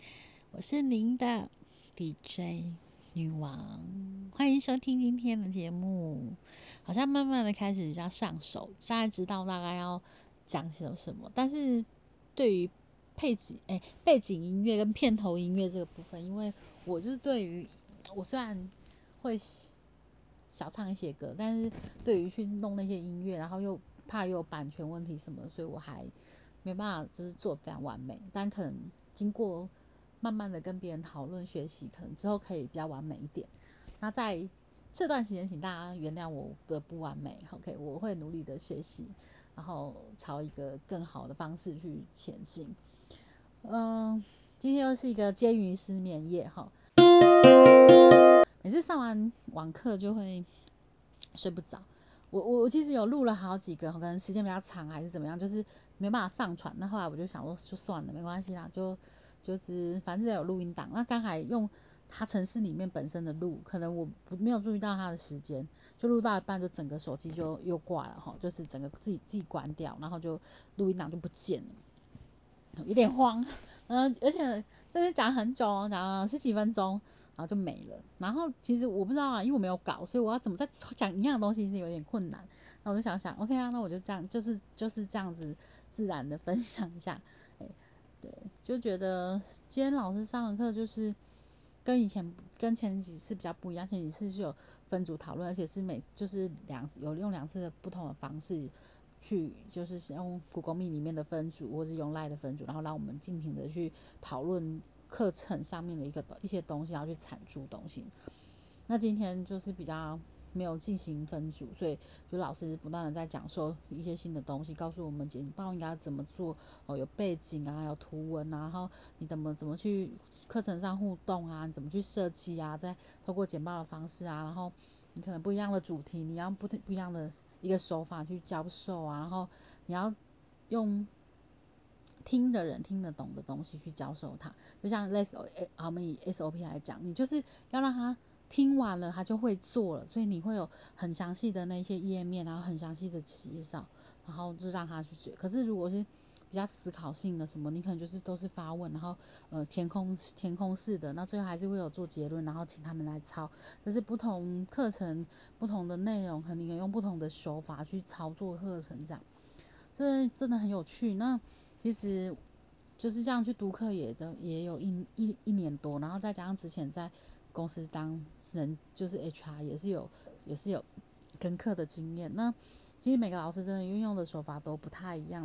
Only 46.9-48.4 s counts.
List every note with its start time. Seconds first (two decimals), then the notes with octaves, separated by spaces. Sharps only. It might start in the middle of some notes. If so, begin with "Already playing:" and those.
46.98 F4
47.21 D#5
47.44 C4
47.65 A#4
47.89 F4
48.11 D#5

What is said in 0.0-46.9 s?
我是您的 DJ 女王，欢迎收听今天的节目。好像慢慢的开始比较上手，现在知道大概要讲些什么。但是对于配景哎背景音乐跟片头音乐这个部分，因为我就是对于我虽然会小唱一些歌，但是对于去弄那些音乐，然后又怕有版权问题什么，所以我还没办法，就是做非常完美。但可能经过慢慢的跟别人讨论学习，可能之后可以比较完美一点。那在 这段时间，请大家原谅我的不完美，OK？我会努力的学习，然后朝一个更好的方式去前进。嗯，今天又是一个煎鱼失眠夜哈，